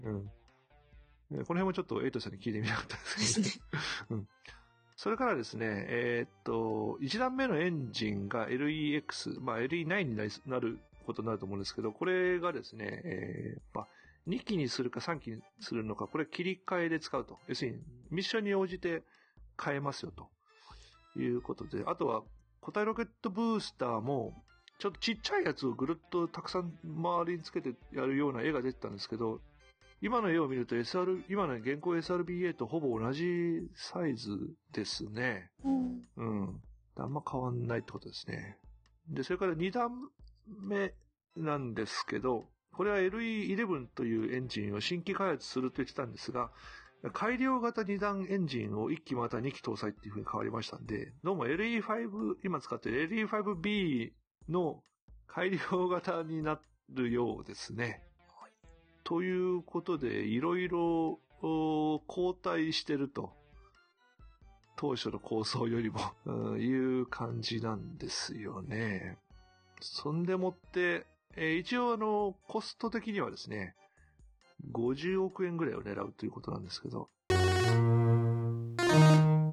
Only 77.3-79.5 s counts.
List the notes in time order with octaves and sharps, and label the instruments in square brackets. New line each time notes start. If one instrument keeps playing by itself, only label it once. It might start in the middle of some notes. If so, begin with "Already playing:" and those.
Already playing: [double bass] F#2 [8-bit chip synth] F#4
[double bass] A#2
[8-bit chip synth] F4
[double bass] D#3 [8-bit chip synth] D#4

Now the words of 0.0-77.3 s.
うん。えーこの辺もちょっとエイトさんに聞いてみたかったでですけど。す ね。それからですね、えーっと、1段目のエンジンが LEX、まあ LE9 になることになると思うんですけど、これがですね、えーまあ、2機にするか3機にするのか、これ切り替えで使うと。要するに、ミッションに応じて変えますよと。いうことで、あとは、固体ロケットブースターも、ちょっとちっちゃいやつをぐるっとたくさん周りにつけてやるような絵が出てたんですけど、今の絵を見ると SR、今の現行 SRBA とほぼ同じサイズ ですね。うんうん。あんま変わんないってことですね。で、それから2段 目 なんですけど、これは LE11 というエンジンを新規開発すると言ってたんですが、改良型2段エンジンを1機または2機搭載っていう風に変わりましたんで、どうも LE5、今使ってる LE5B の改良型になるようですね。ということで、いろいろお交代してると。当初の構想よりも、うんいう感じなんですよね。そんでもって、えー一応あの、コスト的にはですね、50億円ぐらいを狙うということなんですけど、